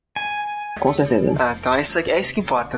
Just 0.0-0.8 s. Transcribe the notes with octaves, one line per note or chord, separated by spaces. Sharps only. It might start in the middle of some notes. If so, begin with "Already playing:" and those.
G#5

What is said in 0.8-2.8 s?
Com certeza. Ah, então é isso, é isso que importa.